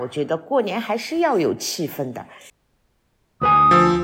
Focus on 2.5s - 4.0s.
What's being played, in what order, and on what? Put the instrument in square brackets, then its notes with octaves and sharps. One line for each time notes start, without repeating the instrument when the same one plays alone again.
[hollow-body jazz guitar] D2 B4 G#5 [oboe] D#6
[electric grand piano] F3 E6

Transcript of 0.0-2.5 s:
我觉得过年还是要有气氛的，